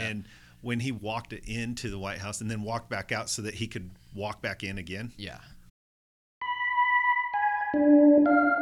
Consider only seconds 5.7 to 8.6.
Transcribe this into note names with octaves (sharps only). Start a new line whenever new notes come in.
B5
G#5
D4
F5